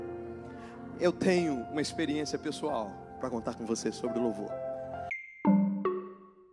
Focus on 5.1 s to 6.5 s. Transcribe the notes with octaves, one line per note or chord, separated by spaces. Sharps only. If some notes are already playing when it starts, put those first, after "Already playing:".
C7
F3 G3 D4
F#4